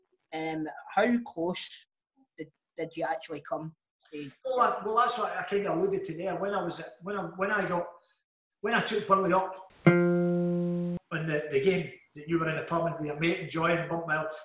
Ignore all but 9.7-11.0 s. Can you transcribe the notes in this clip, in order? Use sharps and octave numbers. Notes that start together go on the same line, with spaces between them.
F3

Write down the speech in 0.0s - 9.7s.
Um, how close did, did you actually come? To, Well, I- well, that's what I kind of alluded to there. When I was when I when I got when I took Burnley up